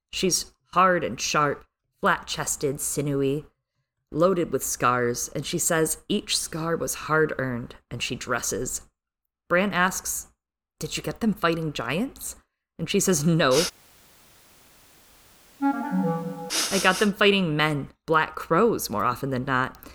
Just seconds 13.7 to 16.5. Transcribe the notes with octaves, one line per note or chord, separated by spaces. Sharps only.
C#4
A#3
D4
F#3
E3